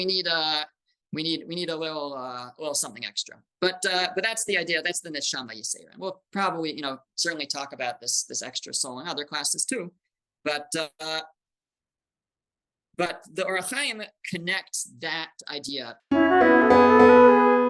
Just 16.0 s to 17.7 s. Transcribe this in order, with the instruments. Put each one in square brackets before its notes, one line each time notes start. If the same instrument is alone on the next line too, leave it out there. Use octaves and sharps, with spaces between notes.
[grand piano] C#4 [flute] E4
[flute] F#4
[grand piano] B3 [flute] E4
[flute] A4
[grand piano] B3 [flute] G#4
[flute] A4
[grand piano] B3
[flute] B4
G#4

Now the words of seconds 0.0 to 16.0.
need uh we need we need a little uh, little something extra. But uh, but that's the idea. That's the neshama yisera. And we'll probably you know certainly talk about this this extra soul in other classes too. But uh, but the Or HaChaim connects that idea